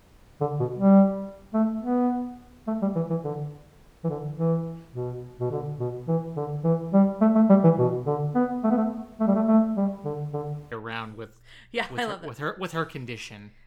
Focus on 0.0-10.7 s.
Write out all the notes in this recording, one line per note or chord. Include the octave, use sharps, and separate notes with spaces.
D3
B2
G3
A3
B3
A3
G3
E3
E3
D3
E3
D3
E3
B2
B2
D3
B2
E3
D3
E3
G3
A3
A3
G3
E3
B2
D3
B3
A3
B3
A3
A3
G3
A3
A3
G3
D3
D3